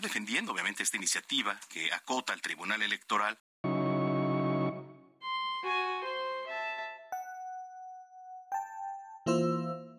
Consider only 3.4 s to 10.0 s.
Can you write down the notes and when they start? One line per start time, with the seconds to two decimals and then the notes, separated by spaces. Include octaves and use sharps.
3.64 C#3 F#3 D#4 E4 C#6
5.23 C6
5.63 F#4 G#5
6.04 C5 C6
6.47 E5 A5
7.12 F#5
8.52 G5 A5
9.26 E3 A#3 E4 F4 C5 E6